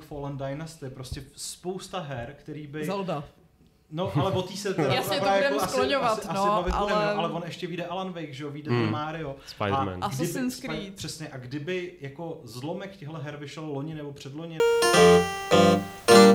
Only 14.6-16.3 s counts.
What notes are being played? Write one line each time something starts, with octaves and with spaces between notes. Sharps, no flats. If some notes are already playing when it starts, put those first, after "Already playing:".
Already playing: A#4
F4
F2 F3 G4
G2 F3
A#2 G3 D4 F4